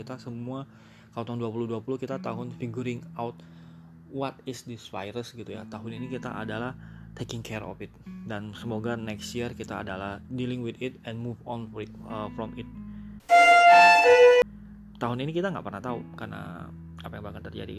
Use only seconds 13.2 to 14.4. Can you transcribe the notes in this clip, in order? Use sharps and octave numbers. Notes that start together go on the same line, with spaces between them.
F5
A5
B4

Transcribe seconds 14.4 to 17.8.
Tahun ini kita nggak pernah tahu karena apa yang bakal terjadi.